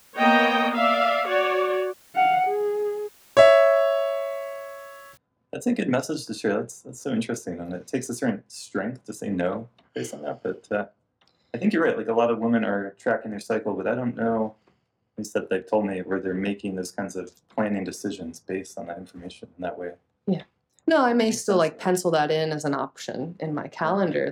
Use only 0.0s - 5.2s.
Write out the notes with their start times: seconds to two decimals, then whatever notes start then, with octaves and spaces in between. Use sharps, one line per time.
0.16 A#3 B3 C#5 D#5 G5
0.74 D5 E5 F5
1.27 F#4 C#5 D5
2.16 F5 F#5
2.47 G#4
3.37 C#5 E5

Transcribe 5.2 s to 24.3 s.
That's a good message to share. That's that's so interesting, and it takes a certain strength to say no based on that. But uh, I think you're right. Like a lot of women are tracking their cycle, but I don't know. Least that they've told me where they're making those kinds of planning decisions based on that information in that way. Yeah. No, I may still like pencil that in as an option in my calendar.